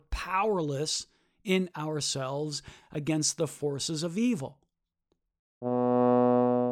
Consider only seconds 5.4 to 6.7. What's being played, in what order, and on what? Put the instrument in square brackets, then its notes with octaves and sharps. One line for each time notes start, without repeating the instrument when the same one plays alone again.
[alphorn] B2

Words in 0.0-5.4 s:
powerless in ourselves against the forces of evil.